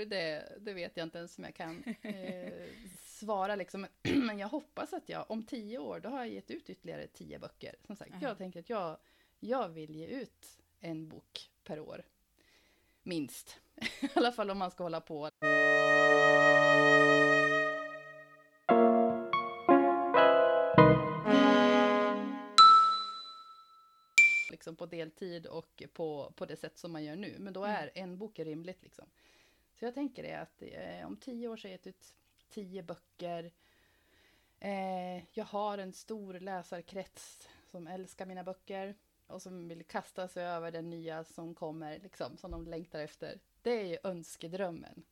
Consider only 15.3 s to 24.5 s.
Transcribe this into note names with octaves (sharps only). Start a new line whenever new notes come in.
D3 D#5
A#3 F4 C#5 E5 F5
C#6
C#4 F4
B4 C5 D#5 E5 G#5 F#6
C2 D#3 B4 D#5 C6
G#3 B3 C#4
E6
D7